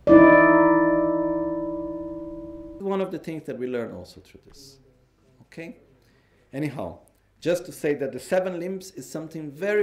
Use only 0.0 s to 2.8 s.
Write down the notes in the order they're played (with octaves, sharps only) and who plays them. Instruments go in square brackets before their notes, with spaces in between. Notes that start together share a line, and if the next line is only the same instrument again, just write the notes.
[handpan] D#4 E4 D5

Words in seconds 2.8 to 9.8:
one of the things that we learn also through this. Okay? Anyhow, just to say that the seven limbs is something very,